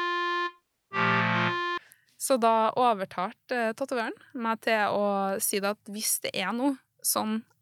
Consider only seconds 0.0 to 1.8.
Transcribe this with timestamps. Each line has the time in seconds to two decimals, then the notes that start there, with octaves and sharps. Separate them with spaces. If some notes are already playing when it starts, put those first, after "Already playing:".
Already playing: F4
0.92 A#2 F3 A3 G4
1.32 F4